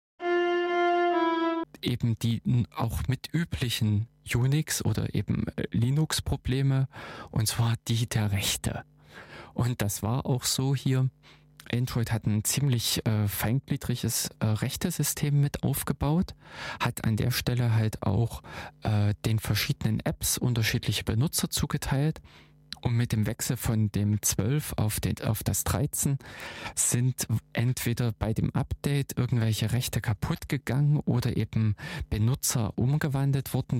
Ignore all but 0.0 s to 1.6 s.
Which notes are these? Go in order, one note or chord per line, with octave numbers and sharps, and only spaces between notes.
F4
F4
E4